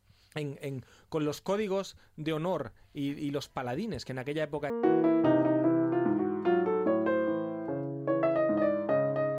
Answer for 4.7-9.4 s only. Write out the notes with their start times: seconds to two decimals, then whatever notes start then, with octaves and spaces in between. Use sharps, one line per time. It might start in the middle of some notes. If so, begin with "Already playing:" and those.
Already playing: A#3
4.83 E3 F#4
5.04 E4
5.24 C3 D#4
5.45 D#4
5.64 E3 E4
5.92 F4
6.06 G#2
6.19 F#4
6.45 F#3 F4
6.66 A4
6.86 A2 C#5
7.06 C5
7.27 E3
7.68 C#3
8.07 E3 C#5
8.23 E5
8.36 D#5
8.49 G#2
8.57 D#5
8.62 D5
8.89 C#3 D#5
9.16 D#5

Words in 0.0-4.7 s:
en, en- con los códigos de honor y, y los paladines que en aquella época